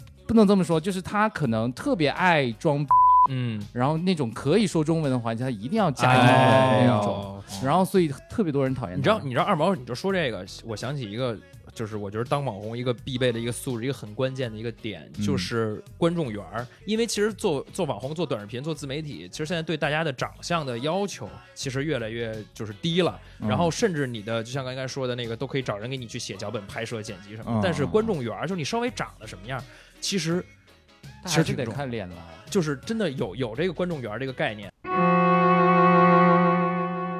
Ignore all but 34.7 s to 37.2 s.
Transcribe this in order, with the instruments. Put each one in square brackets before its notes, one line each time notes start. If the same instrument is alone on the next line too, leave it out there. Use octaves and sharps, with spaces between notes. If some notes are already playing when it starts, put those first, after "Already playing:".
[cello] F3 F#4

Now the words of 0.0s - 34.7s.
不能这么说，就是他可能特别爱装，嗯，然后那种可以说中文的环境，他一定要加英哎文那种，呦，然后所以特别多人讨厌他。你知道，你知道二毛，你就说这个，我想起一个就是我觉得当网红一个必备的一个素质，一个很关键的一个点，嗯就是观众缘儿。因为其实做做网红、做短视频、做自媒体，其实现在对大家的长相的要求其实越来越就是低了。嗯然后甚至你的，就像刚才说的那个，都可以找人给你去写脚本、拍摄、剪辑什么。嗯但是观众缘儿，就是你稍微长得什么样，其实其实挺重看脸了。就是真的有有这个观众缘这个概念。